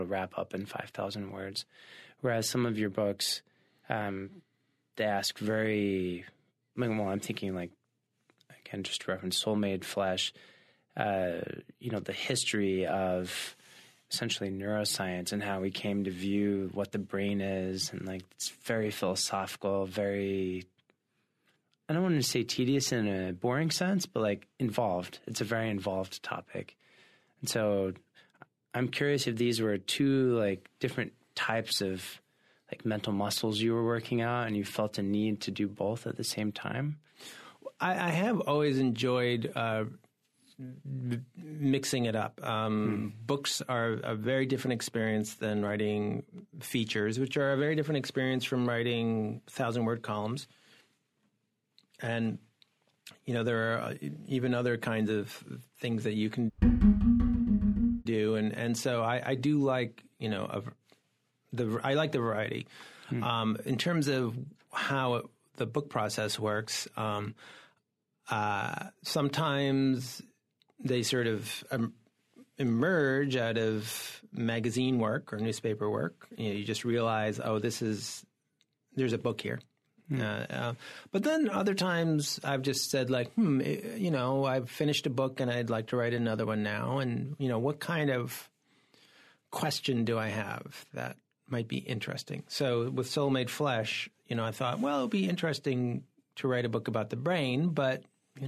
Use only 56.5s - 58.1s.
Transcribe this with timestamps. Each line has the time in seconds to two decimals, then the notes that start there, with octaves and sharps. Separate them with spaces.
56.62 B3
56.81 G#3
57.01 A#3
57.20 B3
57.33 A#3
57.47 G#3
57.61 G#3
57.76 A#3